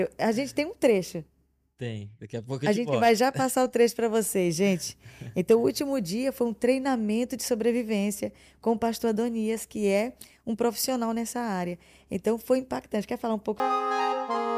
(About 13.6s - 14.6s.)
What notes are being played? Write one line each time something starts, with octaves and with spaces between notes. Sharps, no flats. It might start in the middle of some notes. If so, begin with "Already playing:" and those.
Already playing: C4 G#4
D#6
G#5
A#5
A#3 G#4 C6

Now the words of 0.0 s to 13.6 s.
Eu, a gente tem um trecho tem, daqui a pouco a gente bota. vai já passar o trecho para vocês, gente. Então, o último dia foi um treinamento de sobrevivência com o pastor Adonias, que é um profissional nessa área. Então, foi impactante. Quer falar um pouco